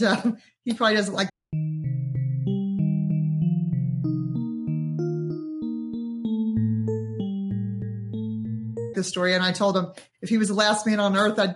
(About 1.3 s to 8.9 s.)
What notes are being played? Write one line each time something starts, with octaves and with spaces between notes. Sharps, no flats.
D#3
C3
C3
G3
D#3
D#3
F3
C3
D#4
A#3
D#3
F4
D#4
A#3
A#3
A3
A2
A4
G3
A2
A2
A3
A#2
A#4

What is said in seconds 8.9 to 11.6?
this story. And I told him if he was the last man on earth, I'd